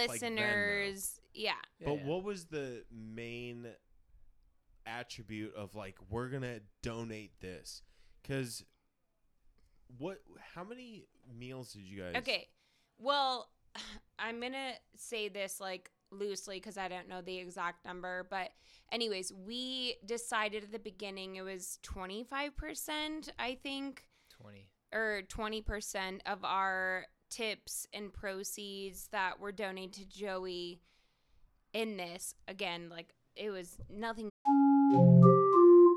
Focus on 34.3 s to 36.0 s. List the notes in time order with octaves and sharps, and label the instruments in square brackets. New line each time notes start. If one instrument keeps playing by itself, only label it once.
[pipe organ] C#4
C3 F3
G4
F4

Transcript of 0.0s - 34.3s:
like Venmo. listeners, yeah. But Yeah. what was the main attribute of like we're gonna donate this? Because what? How many meals did you guys? Okay. Well, I'm going to say this like loosely because I don't know the exact number. But, anyways, we decided at the beginning it was 25%, I think, Twenty. or 20% of our tips and proceeds that were donated to Joey in this. Again, like, it was nothing